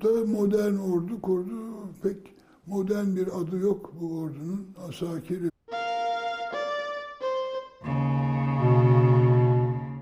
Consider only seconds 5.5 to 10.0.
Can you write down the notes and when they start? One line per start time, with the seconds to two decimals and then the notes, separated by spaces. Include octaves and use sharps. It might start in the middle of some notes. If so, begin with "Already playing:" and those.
5.69 A#4 F5
6.53 D5
7.21 C5
7.83 D#2 C#3
8.57 B2